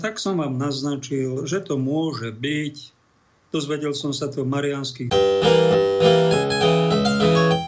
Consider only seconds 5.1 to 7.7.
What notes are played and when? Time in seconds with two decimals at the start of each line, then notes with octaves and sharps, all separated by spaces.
5.11 G2 G5
5.42 E3 G3 A#3
5.71 G2
6.01 E3 G3 A#3
6.31 C#2 G#5
6.50 G#5
6.61 C#3 E3 G5
6.91 C#2 E5
7.05 F5
7.20 C#3 E3 E5
7.35 C#5
7.51 G5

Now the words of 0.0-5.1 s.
tak som vám naznačil, že to môže byť. Dozvedel som sa to v marianských